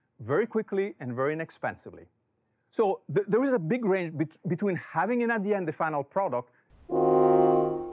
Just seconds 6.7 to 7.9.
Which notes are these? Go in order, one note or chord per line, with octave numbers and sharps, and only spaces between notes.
D#3 C4 F4 F#4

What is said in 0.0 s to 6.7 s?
very quickly and very inexpensively. So th there is a big range bet between having an idea and the final product.